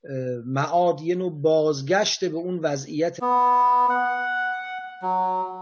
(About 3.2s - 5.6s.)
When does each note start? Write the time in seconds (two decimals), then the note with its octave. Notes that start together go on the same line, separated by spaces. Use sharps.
3.21 B3
3.89 F#5
5.02 F#3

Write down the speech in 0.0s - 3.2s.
معاد یه نوع بازگشت به اون وضعیت